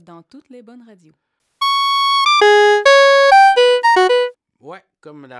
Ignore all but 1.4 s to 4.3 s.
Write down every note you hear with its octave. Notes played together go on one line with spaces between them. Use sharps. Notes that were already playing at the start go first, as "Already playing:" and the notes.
C#6
D6
G#4
C#5
G5
B4
A#5
F#4
B4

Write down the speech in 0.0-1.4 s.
dans toutes les bonnes radios.